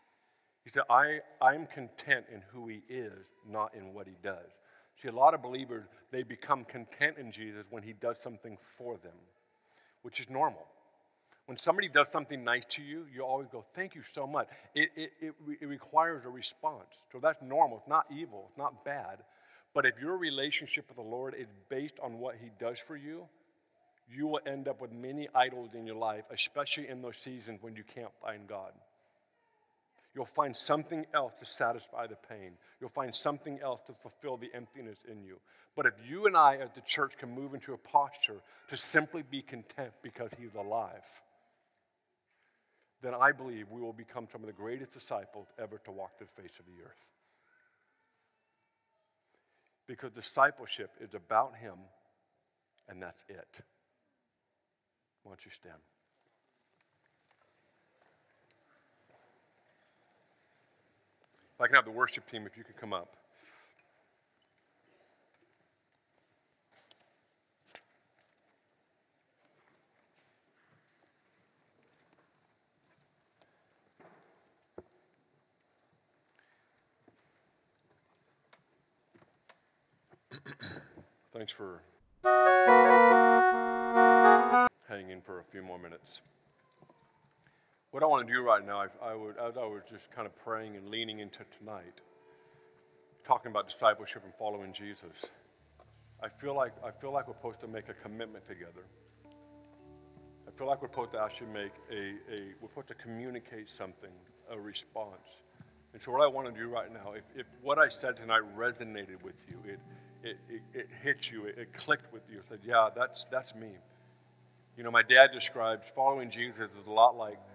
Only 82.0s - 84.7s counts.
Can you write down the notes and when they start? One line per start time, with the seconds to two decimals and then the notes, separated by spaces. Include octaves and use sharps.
82.24 F#4 D#5
82.46 C#5
82.67 A#3 B4
82.84 C#5
82.89 B4
83.10 F#4
83.53 A#3
83.95 F#4
84.24 G#4
84.38 B3
84.52 F#5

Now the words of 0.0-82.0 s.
He said, I, I'm content in who he is, not in what he does. See, a lot of believers, they become content in Jesus when he does something for them, which is normal. When somebody does something nice to you, you always go, Thank you so much. It, it, it, it requires a response. So that's normal. It's not evil, it's not bad. But if your relationship with the Lord is based on what he does for you, you will end up with many idols in your life, especially in those seasons when you can't find God. You'll find something else to satisfy the pain. You'll find something else to fulfill the emptiness in you. But if you and I, as the church, can move into a posture to simply be content because He's alive, then I believe we will become some of the greatest disciples ever to walk the face of the earth. Because discipleship is about Him, and that's it. Why don't you stand? If I can have the worship team, if you could come up. Thanks for